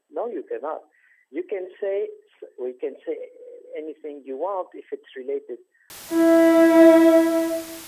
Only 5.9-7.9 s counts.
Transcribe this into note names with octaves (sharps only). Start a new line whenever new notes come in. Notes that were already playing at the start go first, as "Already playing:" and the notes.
E4 E5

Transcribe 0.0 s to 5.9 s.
No, you cannot. You can say we can say anything you want if it's related